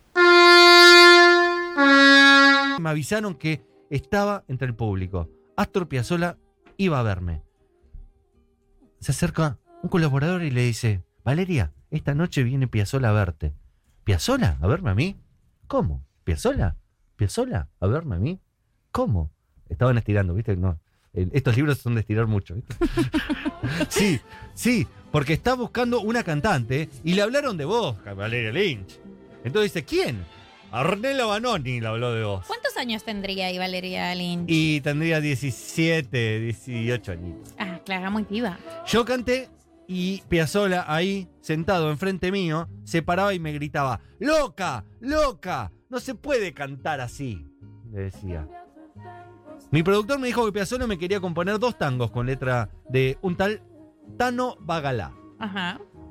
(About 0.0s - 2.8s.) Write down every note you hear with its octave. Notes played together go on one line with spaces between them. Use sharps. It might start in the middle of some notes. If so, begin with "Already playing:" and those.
F4
C#4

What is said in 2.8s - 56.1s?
me avisaron que estaba entre el público. Astor Piazzolla iba a verme. Se acerca un colaborador y le dice, Valeria, esta noche viene Piazzolla a verte. ¿Piazzolla? ¿A verme a mí? ¿Cómo? ¿Piazzolla? ¿Piazzolla? ¿A verme a mí? ¿Cómo? Estaban estirando, ¿viste? No. estos libros son de estirar mucho, ¿viste? sí, sí, porque está buscando una cantante y le hablaron de vos, Valeria Lynch. Entonces dice, ¿quién? Ornella Banoni le habló de vos. ¿Cuántos años tendría ahí Valeria Lynch? Y tendría 17, 18 añitos. Ah, claro, muy viva. Yo canté y Piazzolla ahí, sentado enfrente mío, se paraba y me gritaba, ¡Loca! ¡Loca! No se puede cantar así, le decía. Mi productor me dijo que Piazzolla me quería componer dos tangos con letra de un tal Tano Bagalá. Ajá.